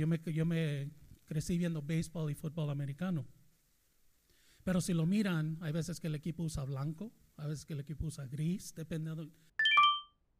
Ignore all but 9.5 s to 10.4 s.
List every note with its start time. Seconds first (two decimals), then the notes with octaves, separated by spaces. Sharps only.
9.59 A6
9.65 G7
9.71 D7
9.77 D6
9.83 G7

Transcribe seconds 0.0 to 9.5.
Yo me, yo me crecí viendo béisbol y fútbol americano. Pero si lo miran, hay veces que el equipo usa blanco, hay veces que el equipo usa gris, depende de,